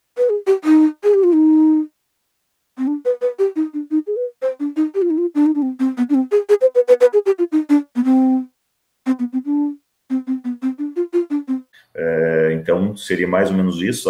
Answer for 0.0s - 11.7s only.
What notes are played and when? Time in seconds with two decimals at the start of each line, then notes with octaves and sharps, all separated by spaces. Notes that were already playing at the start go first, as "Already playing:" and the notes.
0.18 B4
0.30 G#4
0.47 G4
0.64 D#4
1.04 G#4
1.14 G4
1.24 F4
1.33 D#4
2.78 C4
2.87 D4
3.05 B4
3.22 B4
3.39 G4
3.56 D#4
3.74 D4
3.91 D#4
4.07 G#4
4.16 B4
4.42 C5
4.60 D4
4.76 D#4
4.95 G4
5.02 F4
5.10 D#4
5.18 F4
5.35 D4
5.46 D#4
5.55 D4
5.62 C4
5.80 C4
5.98 B3
6.10 D4
6.15 C4
6.32 G#4
6.49 G#4
6.61 C5
6.75 B4
6.88 B4
7.01 B4
7.13 G#4
7.26 G4
7.39 F4
7.52 D#4
7.69 D4
7.96 B3
8.04 C4
9.06 C4
9.19 B3
9.33 C4
9.45 D4
10.10 C4
10.27 C4
10.44 B3
10.62 C4
10.79 D4
10.96 F4
11.13 F4
11.30 D4
11.48 C4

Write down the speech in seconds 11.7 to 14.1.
É, então, seria mais ou menos isso.